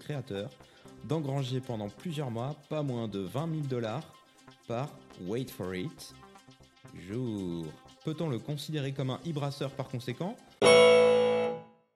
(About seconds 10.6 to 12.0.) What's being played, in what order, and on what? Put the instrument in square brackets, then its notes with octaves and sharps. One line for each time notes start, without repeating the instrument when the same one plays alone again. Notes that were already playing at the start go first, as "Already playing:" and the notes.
[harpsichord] A1 E3 C#6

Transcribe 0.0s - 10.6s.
créateur d'engranger pendant plusieurs mois pas moins de 20 000 dollars par Wait for it jour. Peut-on le considérer comme un e-brasseur par conséquent?